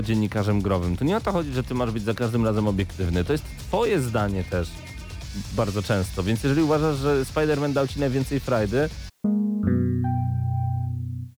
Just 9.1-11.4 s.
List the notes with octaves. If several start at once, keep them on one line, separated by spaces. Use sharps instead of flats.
G#3 A#3
F#2 B2
G5